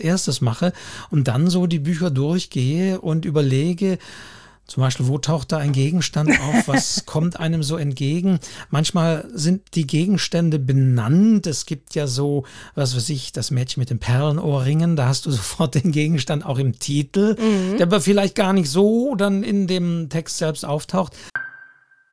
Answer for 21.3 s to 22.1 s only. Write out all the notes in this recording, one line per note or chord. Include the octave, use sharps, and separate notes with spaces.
G6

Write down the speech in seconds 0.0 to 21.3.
erstes mache und dann so die Bücher durchgehe und überlege, zum Beispiel, wo taucht da ein Gegenstand auf? Was kommt einem so entgegen? Manchmal sind die Gegenstände benannt. Es gibt ja so, was weiß ich, das Mädchen mit den Perlenohrringen. Da hast du sofort den Gegenstand auch im Titel, mhm. der aber vielleicht gar nicht so dann in dem Text selbst auftaucht.